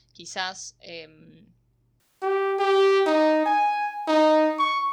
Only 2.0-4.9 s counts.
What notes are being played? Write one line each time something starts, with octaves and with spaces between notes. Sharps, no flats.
G4
G4
D#4
G#5
D#4
C#6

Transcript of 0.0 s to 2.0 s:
quizás em,